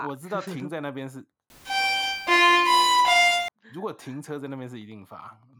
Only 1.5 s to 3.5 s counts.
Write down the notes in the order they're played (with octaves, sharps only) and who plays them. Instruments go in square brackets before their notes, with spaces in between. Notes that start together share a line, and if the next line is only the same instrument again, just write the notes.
[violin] G5
F4
B5
F5